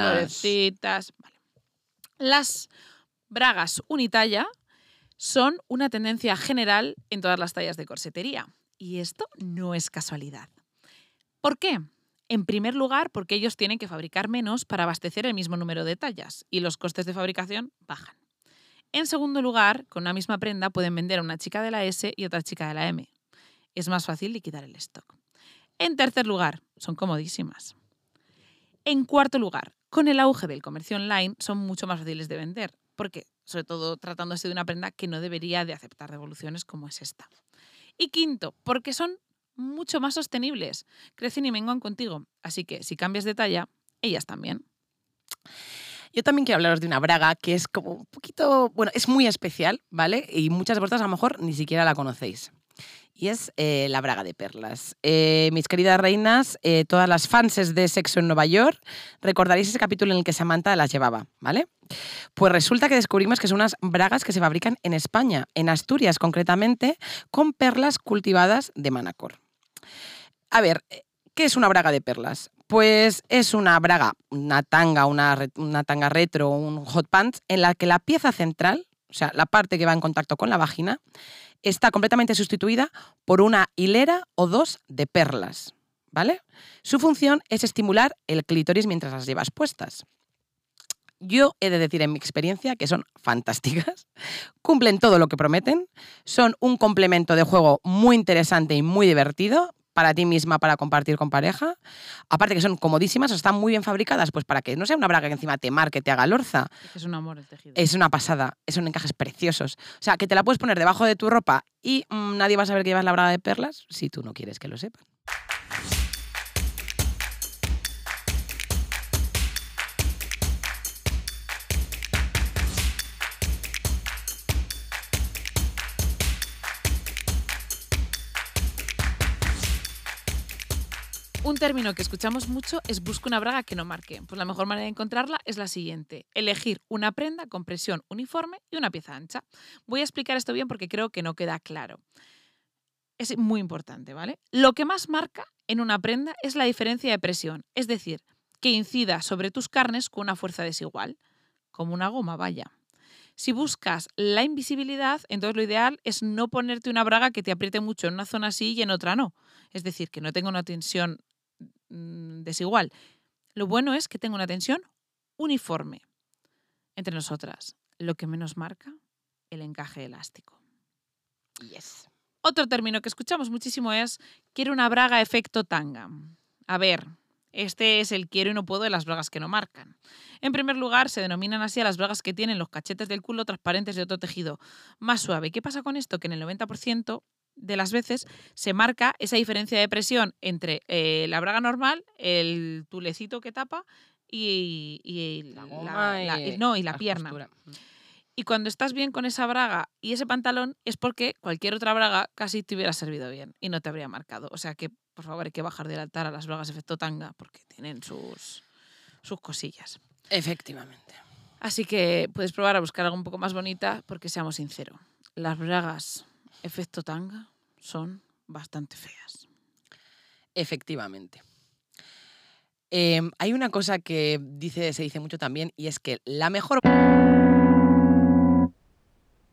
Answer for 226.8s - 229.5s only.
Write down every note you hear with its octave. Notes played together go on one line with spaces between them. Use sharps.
F2 B3 C#4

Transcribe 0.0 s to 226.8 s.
florecitas. Vale. Las bragas unitalla son una tendencia general en todas las tallas de corsetería. Y esto no es casualidad. ¿Por qué? En primer lugar, porque ellos tienen que fabricar menos para abastecer el mismo número de tallas y los costes de fabricación bajan. En segundo lugar, con una misma prenda pueden vender a una chica de la S y otra chica de la M. Es más fácil liquidar el stock. En tercer lugar, son comodísimas. En cuarto lugar, con el auge del comercio online son mucho más fáciles de vender. ¿Por qué? sobre todo tratándose de una prenda que no debería de aceptar devoluciones como es esta. Y quinto, porque son mucho más sostenibles. Crecen y menguan contigo. Así que si cambias de talla, ellas también. Yo también quiero hablaros de una braga que es como un poquito, bueno, es muy especial, ¿vale? Y muchas de a lo mejor ni siquiera la conocéis. Y es eh, la braga de perlas. Eh, mis queridas reinas, eh, todas las fans de Sexo en Nueva York, recordaréis ese capítulo en el que Samantha las llevaba, ¿vale? Pues resulta que descubrimos que son unas bragas que se fabrican en España, en Asturias concretamente, con perlas cultivadas de Manacor. A ver, ¿qué es una braga de perlas? Pues es una braga, una tanga, una tanga retro, un hot pants, en la que la pieza central, o sea, la parte que va en contacto con la vagina, está completamente sustituida por una hilera o dos de perlas, ¿vale? Su función es estimular el clítoris mientras las llevas puestas. Yo he de decir en mi experiencia que son fantásticas, cumplen todo lo que prometen, son un complemento de juego muy interesante y muy divertido, para ti misma para compartir con pareja. Aparte que son comodísimas, están muy bien fabricadas, pues para que no sea una braga que encima te marque, te haga lorza. Es un amor el tejido. Es una pasada, son encajes preciosos. O sea, que te la puedes poner debajo de tu ropa y mm, nadie va a saber que llevas la braga de perlas si tú no quieres que lo sepan. Un término que escuchamos mucho es busca una braga que no marque. Pues la mejor manera de encontrarla es la siguiente: elegir una prenda con presión uniforme y una pieza ancha. Voy a explicar esto bien porque creo que no queda claro. Es muy importante, ¿vale? Lo que más marca en una prenda es la diferencia de presión, es decir, que incida sobre tus carnes con una fuerza desigual, como una goma, vaya. Si buscas la invisibilidad, entonces lo ideal es no ponerte una braga que te apriete mucho en una zona así y en otra no. Es decir, que no tenga una tensión mm, desigual. Lo bueno es que tenga una tensión uniforme entre nosotras. Lo que menos marca, el encaje elástico. Yes. Otro término que escuchamos muchísimo es quiero una braga efecto tanga. A ver, este es el quiero y no puedo de las bragas que no marcan. En primer lugar, se denominan así a las bragas que tienen los cachetes del culo transparentes de otro tejido más suave. ¿Qué pasa con esto? Que en el 90% de las veces se marca esa diferencia de presión entre eh, la braga normal, el tulecito que tapa y, y La goma la- y no, y la pierna. costura. Y cuando estás bien con esa braga y ese pantalón es porque cualquier otra braga casi te hubiera servido bien y no te habría marcado. O sea que, por favor, hay que bajar del altar a las bragas efecto tanga porque tienen sus, sus cosillas. Efectivamente. Así que puedes probar a buscar algo un poco más bonita porque seamos sinceros. Las bragas efecto tanga son bastante feas. Efectivamente. Eh, hay una cosa que dice, se dice mucho también y es que la mejor